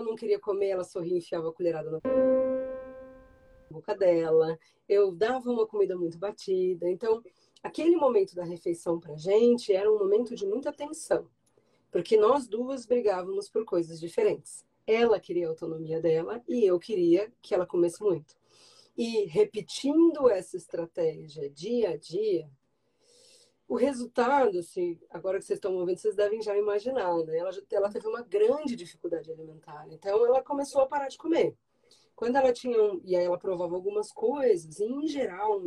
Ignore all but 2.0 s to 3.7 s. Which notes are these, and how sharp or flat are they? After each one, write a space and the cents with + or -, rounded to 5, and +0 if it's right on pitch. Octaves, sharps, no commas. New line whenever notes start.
C4 -5